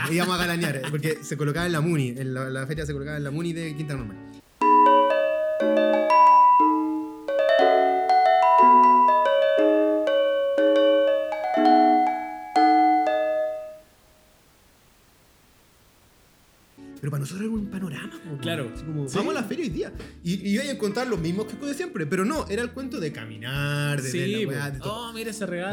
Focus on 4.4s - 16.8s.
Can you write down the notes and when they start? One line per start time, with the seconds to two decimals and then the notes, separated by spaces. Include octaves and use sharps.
4.61 B3 D#4 G#4 B5
4.86 C#5
5.10 D#5
5.60 A3 D#4 F#4 C#5
5.77 D#5
5.93 G#5
6.10 B5
6.27 B5
6.60 D#4 A4
7.28 C#5
7.39 D#5
7.49 E5
7.59 C#4 F#4 A4 F#5
8.10 F#5
8.26 E5
8.43 B5
8.58 B3 F#4 A4 B5
8.84 B5
9.08 D#5
9.26 C#5
9.42 D#5
9.58 D#4 G#4 D#5
10.07 C#5
10.57 D#4 G#4 C#5
10.76 C#5
11.08 D#5
11.32 G#5
11.44 F#5
11.54 B3 D#4 G#4 E5
11.65 F#5
12.07 G#5
12.56 D#4 A4 F#5
13.07 D#5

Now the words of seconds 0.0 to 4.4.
íbamos a galanear. Porque se colocaba en la Muni. En la, la feria se colocaba en la Muni de Quinta Normal.